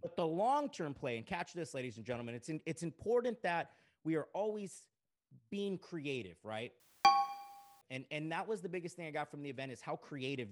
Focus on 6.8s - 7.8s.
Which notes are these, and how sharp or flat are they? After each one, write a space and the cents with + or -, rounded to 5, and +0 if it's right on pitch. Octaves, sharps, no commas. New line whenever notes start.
G5 +40 C#6 -5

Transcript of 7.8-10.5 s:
And and that was the biggest thing I got from the event is how creative